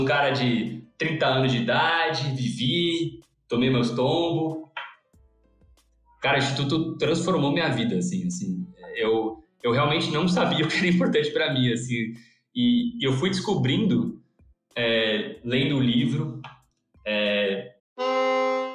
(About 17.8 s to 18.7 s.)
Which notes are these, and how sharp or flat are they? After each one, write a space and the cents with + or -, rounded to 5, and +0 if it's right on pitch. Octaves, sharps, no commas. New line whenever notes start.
C4 -10 G#4 +0